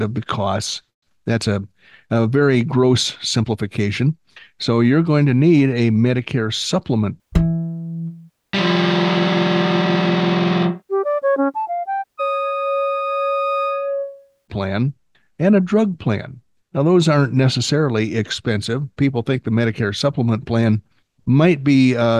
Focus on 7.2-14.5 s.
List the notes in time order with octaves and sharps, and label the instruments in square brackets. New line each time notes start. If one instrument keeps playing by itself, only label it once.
[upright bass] E3
[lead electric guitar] F3 G3
[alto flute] G4
D5
C#5
C#4
A5
F5
G5
[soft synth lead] C#5 [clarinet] D#6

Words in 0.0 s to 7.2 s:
of the costs. That's a, a very gross simplification. So you're going to need a Medicare supplement